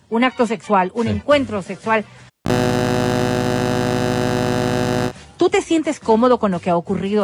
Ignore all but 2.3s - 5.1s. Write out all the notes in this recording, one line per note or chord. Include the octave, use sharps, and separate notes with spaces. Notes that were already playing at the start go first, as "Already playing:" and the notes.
G#1 B2